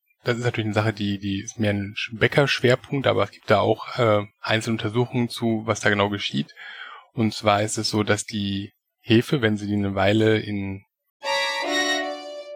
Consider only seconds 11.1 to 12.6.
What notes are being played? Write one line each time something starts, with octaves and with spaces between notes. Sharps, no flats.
C#5 A5 A#5 D6 G#6 B6
D4 F4 F#4 E5 F#5 A#6
D5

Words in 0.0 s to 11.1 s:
das ist natürlich eine Sache, die, die ist mehr ein Bäcker-Schwerpunkt, aber es gibt da auch äh, einzelne Untersuchungen zu, was da genau geschieht. Und zwar ist es so, dass die Hefe, wenn sie die eine Weile in